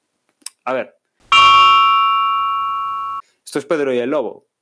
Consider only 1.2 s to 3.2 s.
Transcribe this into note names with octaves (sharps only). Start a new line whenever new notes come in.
C#6 E6 D7 F7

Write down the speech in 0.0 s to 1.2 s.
A ver,